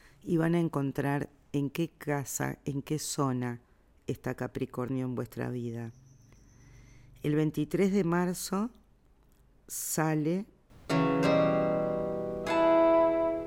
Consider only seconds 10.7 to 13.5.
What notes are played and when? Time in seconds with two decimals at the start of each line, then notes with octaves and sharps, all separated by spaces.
10.89 C#3 E3 F#3
11.23 B2 G3 C5
12.46 E4 G#4 F#5 A5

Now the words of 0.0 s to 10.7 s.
y van a encontrar en qué casa, en qué zona está Capricornio en vuestra vida. El 23 de marzo sale